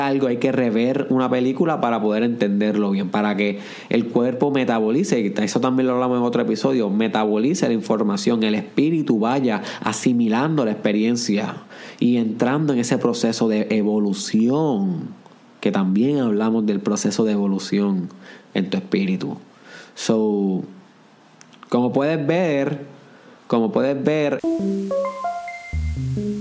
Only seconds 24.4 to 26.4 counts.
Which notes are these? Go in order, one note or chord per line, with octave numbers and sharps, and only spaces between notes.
E4
G3
C#5
C6
F5
C7
D#2
C3
G#3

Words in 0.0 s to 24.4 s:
algo, hay que rever una película para poder entenderlo bien, para que el cuerpo metabolice, eso también lo hablamos en otro episodio, metabolice la información, el espíritu vaya asimilando la experiencia y entrando en ese proceso de evolución, que también hablamos del proceso de evolución en tu espíritu. So, como puedes ver, como puedes ver,